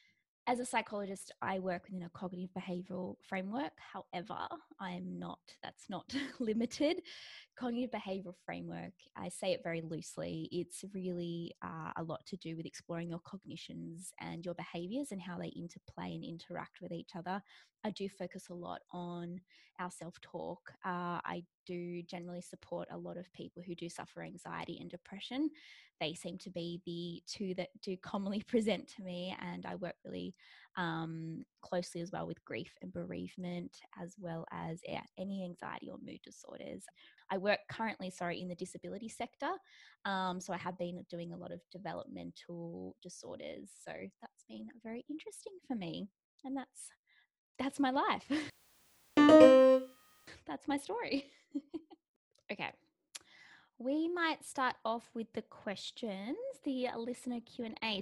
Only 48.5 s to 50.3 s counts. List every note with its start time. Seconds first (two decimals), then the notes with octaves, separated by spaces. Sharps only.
49.17 D4
49.29 D#4
49.40 C4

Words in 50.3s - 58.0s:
that's my story. okay. We might start off with the questions, the listener Q&A.